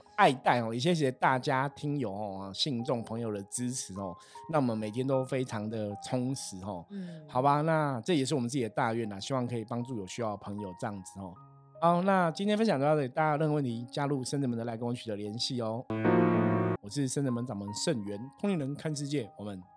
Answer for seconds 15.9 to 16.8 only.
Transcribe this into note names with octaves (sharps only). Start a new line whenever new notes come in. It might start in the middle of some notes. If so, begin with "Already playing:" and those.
Already playing: A2
F3 A#3 D#4 F#4
A2